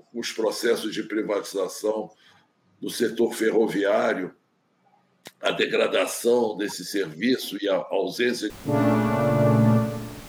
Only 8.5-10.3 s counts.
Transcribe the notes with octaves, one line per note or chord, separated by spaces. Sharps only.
A#2 C#3 A3 D4